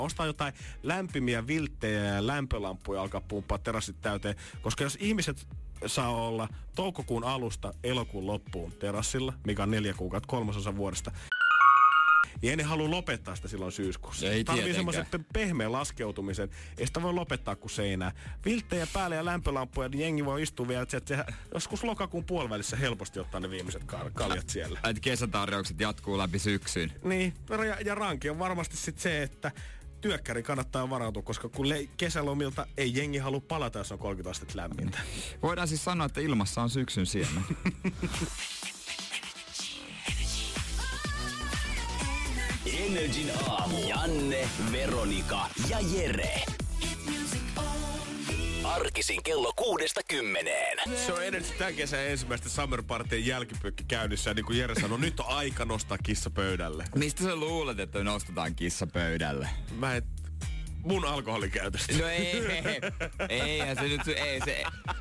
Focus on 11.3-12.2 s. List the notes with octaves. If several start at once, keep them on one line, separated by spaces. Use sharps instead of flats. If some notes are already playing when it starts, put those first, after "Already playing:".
F#6
F6
D#6
C#6
D#6
F6
D#6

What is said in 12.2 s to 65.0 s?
niin ei ne halua lopettaa sitä silloin syyskuussa. Ei Tarvii semmoisen pe- pehmeän laskeutumisen. Ei sitä voi lopettaa kuin seinää. Vilttejä päälle ja lämpölampuja, niin jengi voi istua vielä, että se- joskus lokakuun puolivälissä helposti ottaa ne viimeiset kar- kaljat siellä. Että kesätarjoukset jatkuu läpi syksyn. Niin, ja, ja ranki on varmasti sit se, että työkkäri kannattaa varautua, koska kun le- kesälomilta ei jengi halua palata, jos on 30 astetta lämmintä. Voidaan siis sanoa, että ilmassa on syksyn siemen. Energin aamu. Janne, Veronika ja Jere. Arkisin kello kuudesta kymmeneen. Se on edes tämän kesän ensimmäistä Summer Partien jälkipyykki käynnissä. Ja niin kuin Jere sanoi, nyt on aika nostaa kissa pöydälle. Mistä sä luulet, että nostetaan kissa pöydälle? Mä et, mun alkoholikäytöstä. No ei, eihän se nyt, ei se,